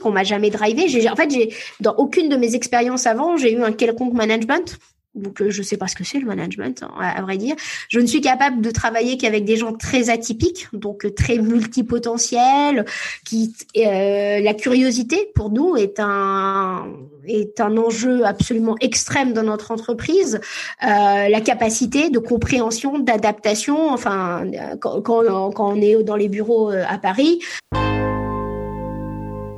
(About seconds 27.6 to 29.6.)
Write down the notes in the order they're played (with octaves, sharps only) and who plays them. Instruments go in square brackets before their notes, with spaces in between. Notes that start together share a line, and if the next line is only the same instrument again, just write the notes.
[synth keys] G#1 G#2 C5 A5